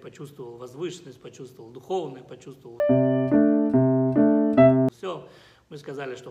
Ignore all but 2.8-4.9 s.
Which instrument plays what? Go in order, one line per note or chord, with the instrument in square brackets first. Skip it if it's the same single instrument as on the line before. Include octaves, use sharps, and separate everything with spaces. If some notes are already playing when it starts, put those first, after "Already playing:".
Already playing: [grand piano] D5
C3
A3 D4
C3
A3 D4
C3 E5